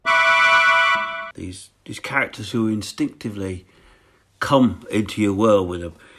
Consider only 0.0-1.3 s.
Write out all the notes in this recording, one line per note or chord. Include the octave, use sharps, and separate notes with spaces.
E5 B5 C#6 D6 F#6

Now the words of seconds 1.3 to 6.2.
These these characters who instinctively come into your world with a